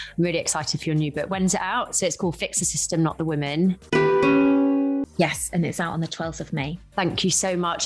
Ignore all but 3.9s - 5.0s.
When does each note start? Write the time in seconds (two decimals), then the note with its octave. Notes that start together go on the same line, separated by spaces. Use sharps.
3.93 G4 B4
4.22 C#4